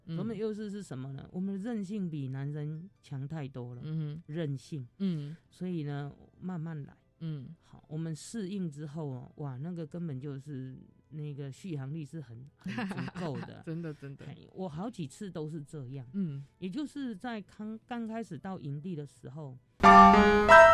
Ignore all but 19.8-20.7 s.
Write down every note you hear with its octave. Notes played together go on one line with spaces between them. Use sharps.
G3 F5 A5 D6
G#3
E5 A#5 B5 E6 G6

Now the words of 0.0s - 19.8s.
我们的优势是什么呢？我们的韧性比男人强太多了。嗯，韧性。嗯，所以呢，慢慢来。嗯，好，我们适应之后哦，哇，那个根本就是那个续航力是很很足够的。真的，真的。我好几次都是这样。嗯，也就是在刚刚开始到营地的时候